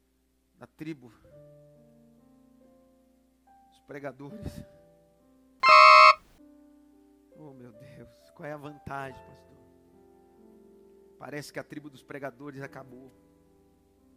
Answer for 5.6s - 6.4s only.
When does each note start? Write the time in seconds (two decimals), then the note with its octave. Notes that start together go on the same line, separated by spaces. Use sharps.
5.63 C6
5.66 E6
5.69 D#5
5.71 C#6